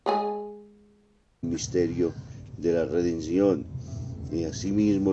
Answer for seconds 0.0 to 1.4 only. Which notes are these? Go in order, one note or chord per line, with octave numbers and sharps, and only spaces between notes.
G#3 G#4 G#5